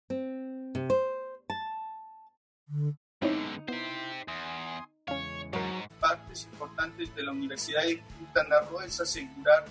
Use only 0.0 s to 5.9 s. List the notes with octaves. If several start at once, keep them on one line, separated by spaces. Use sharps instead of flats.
C4
C3
C5
A5
D3
F#2 D3 G#3 B3 C4 D#4 E4 C#5
B3 E4 G4 C5
E2 G#5 C6 D#6
E2 C#3 G#3 C#4 C#5 F5
G#2 F#3 A#4 C#5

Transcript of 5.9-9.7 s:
partes importantes de la Universidad de Quintana Roo es asegurar